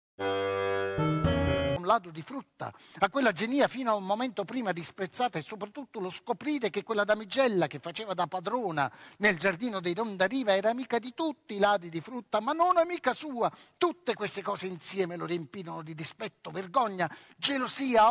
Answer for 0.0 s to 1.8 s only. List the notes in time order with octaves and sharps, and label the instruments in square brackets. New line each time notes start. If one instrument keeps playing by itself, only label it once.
[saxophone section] G2
[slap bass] D#3 [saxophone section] A4
[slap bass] E2 [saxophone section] A#3 C#4
[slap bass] C3